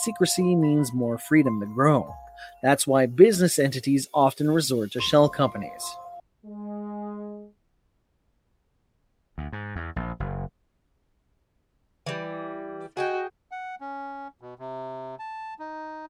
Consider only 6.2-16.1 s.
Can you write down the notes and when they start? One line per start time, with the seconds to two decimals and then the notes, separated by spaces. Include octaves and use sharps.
6.45 G#3
9.38 D2
9.53 G#2
9.76 E2
9.96 A#1
10.20 F#1
12.06 E3 G3
12.97 F#4 G#4 D#5 G5
13.51 F#5
13.81 C#4
14.41 B2
14.59 C3
15.19 A5
15.59 D#4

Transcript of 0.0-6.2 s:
secrecy means more freedom to grow. That's why business entities often resort to shell companies.